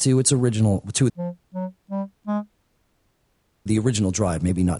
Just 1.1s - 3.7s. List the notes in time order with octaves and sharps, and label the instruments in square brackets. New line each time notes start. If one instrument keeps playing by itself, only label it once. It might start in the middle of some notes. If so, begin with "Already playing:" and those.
[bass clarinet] F3
F#3
G3
G#3